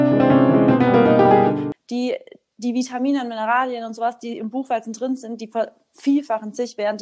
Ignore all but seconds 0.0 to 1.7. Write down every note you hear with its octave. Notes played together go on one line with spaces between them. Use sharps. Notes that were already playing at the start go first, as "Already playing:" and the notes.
Already playing: C3 D4
E3 G#3
C4
C3 C#4
E3 G#3
B2 C4
B3
G3
A#3
B2 D#4
G4
G3
G#4
D3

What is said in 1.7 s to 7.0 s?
die die Vitamine und Mineralien und sowas, die im Buchweizen drin sind, die vervielfachen sich während